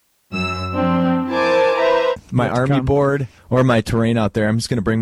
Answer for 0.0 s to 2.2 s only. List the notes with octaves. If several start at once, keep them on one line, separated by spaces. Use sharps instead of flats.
F#2 E6
F3 C4 D4
E4 A#4 C5 G#5 A5 D6
B4 C5 E5 A#5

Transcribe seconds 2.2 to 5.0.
My army come? board or my terrain out there. I'm just going to bring